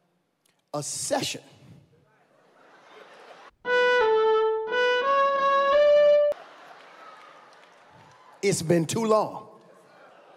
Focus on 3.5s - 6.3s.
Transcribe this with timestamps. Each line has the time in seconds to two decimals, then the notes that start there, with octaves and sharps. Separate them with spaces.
3.67 B4
4.01 A4
4.70 B4
5.04 C#5
5.38 C#5
5.73 D5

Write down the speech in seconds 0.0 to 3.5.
a session.